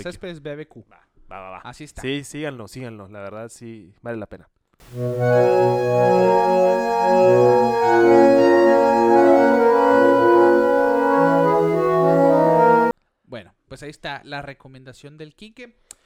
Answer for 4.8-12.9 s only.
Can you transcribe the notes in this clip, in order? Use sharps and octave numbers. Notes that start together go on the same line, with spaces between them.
B2
B2
F#5
F#3 G#5
B2
B2
F#3
A#3
F#3
A#3
A#3
F#3
B2
A#3
A#3
A#2 F#5
C#4
G#5
A#2
A#5
C#4
A#5
A#3 G#5
A#2
C#4 G#5
F#5
E5
A#3 F#5
A#3 B4
A#4
C#4 B4
A#2
A#2
C#4
C#4
A#3
C#4
C#5
E3 B4
E3
G#4
E3
F#4
E3
C#4
E3 E4
D#4
A#3
A#4
E3